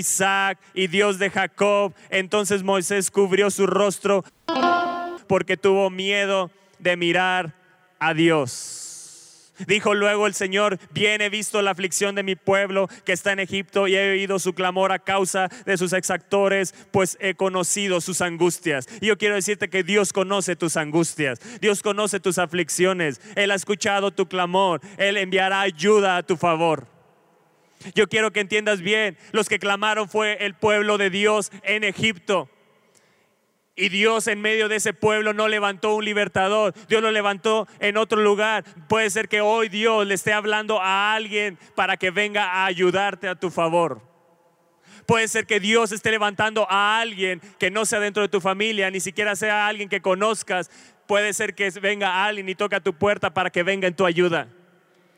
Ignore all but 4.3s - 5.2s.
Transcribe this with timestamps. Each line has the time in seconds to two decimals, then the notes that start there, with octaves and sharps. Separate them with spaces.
4.49 E4
4.56 C4
4.63 F4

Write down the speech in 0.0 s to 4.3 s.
Isaac y Dios de Jacob. Entonces Moisés cubrió su rostro